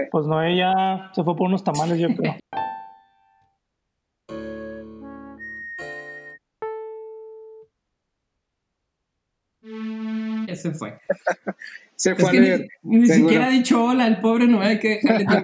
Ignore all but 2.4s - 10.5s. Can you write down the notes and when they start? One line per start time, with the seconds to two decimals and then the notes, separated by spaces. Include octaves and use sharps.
2.53 G5 A5
4.29 D2 A2 C#5
4.99 C#4
5.39 A#6
5.79 D3 C4 F4
6.62 A4
9.62 A3
9.98 A3